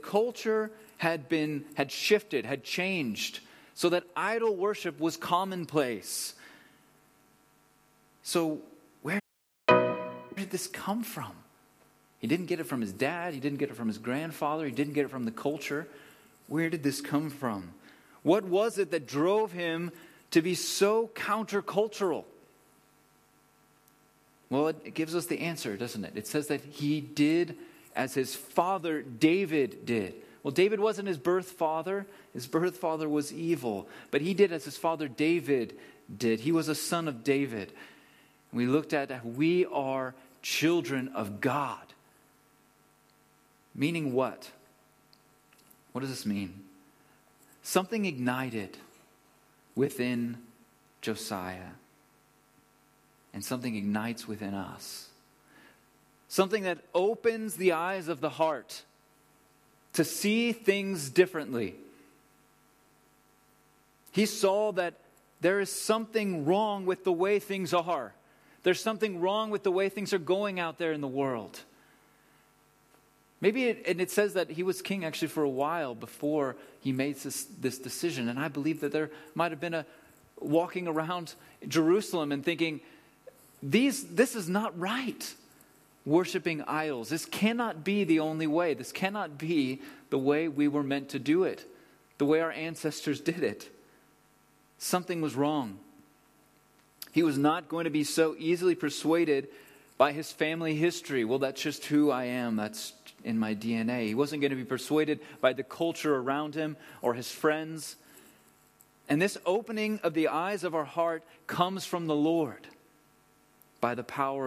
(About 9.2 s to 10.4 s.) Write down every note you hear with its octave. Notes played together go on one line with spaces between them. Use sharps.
B2 F#3 D#4 B4 D#5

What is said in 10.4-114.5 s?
did this come from? He didn't get it from his dad, he didn't get it from his grandfather, he didn't get it from the culture. Where did this come from? What was it that drove him to be so countercultural? Well, it gives us the answer, doesn't it? It says that he did as his father David did. Well, David wasn't his birth father. His birth father was evil. But he did as his father David did. He was a son of David. We looked at we are children of God. Meaning what? What does this mean? Something ignited within Josiah, and something ignites within us. Something that opens the eyes of the heart to see things differently. He saw that there is something wrong with the way things are. There's something wrong with the way things are going out there in the world. Maybe, it, and it says that he was king actually for a while before he made this, this decision. And I believe that there might have been a walking around Jerusalem and thinking, These, this is not right. Worshipping idols. This cannot be the only way. This cannot be the way we were meant to do it, the way our ancestors did it. Something was wrong. He was not going to be so easily persuaded by his family history. Well, that's just who I am. That's in my DNA. He wasn't going to be persuaded by the culture around him or his friends. And this opening of the eyes of our heart comes from the Lord by the power